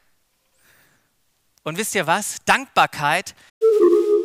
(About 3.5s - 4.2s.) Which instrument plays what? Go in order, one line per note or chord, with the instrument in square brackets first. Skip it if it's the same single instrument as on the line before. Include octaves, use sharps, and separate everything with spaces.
[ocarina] A4
G#4
F4
G#4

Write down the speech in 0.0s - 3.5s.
Und wisst ihr was? Dankbarkeit